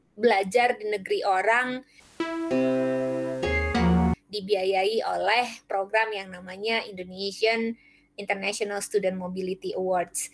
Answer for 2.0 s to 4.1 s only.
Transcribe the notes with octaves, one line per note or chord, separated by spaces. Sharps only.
E4
C3
D#2 G#4 C#5 C7
D#2 F3 F#3 A#3 F#5 B5